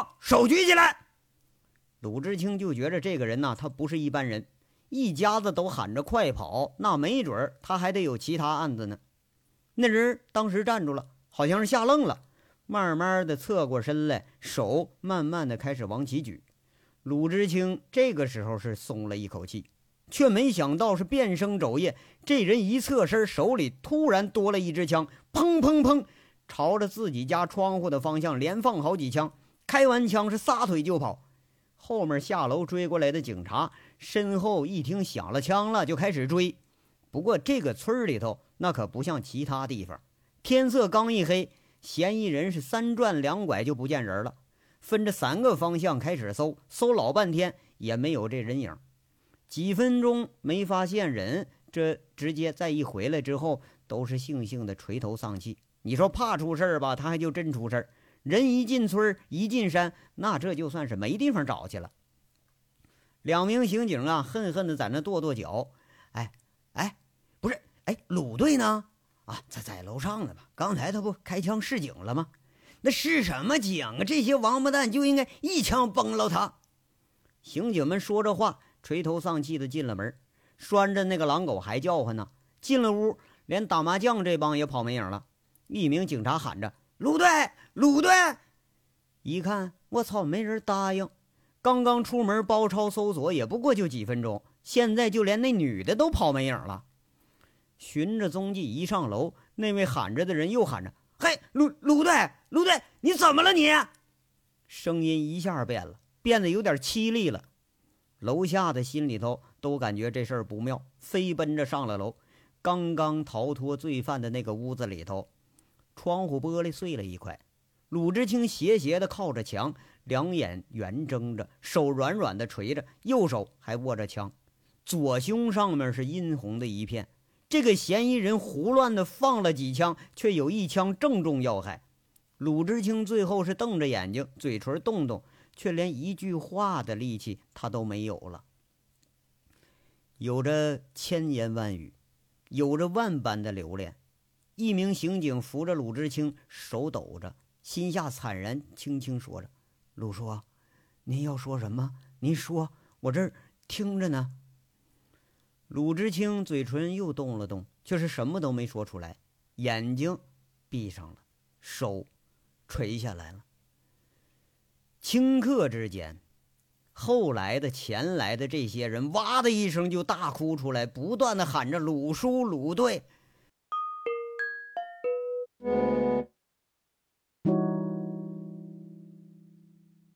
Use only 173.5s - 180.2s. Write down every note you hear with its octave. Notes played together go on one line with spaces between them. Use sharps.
D#6
A#4
G#6
F5
B4
D2 G#3 B3
E3 G3 D#4 E4 F#4 C#5